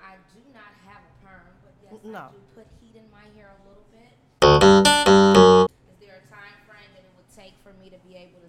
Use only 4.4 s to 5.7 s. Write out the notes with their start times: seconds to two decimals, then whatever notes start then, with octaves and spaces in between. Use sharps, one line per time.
4.42 D2
4.61 G2
4.85 D4
5.06 G2
5.35 F#2